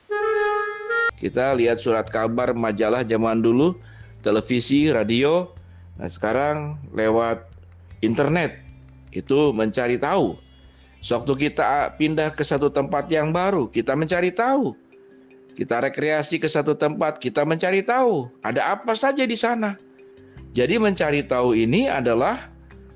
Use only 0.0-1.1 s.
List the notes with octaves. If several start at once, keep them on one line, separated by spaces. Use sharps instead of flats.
G#4
A4
G#4
A#4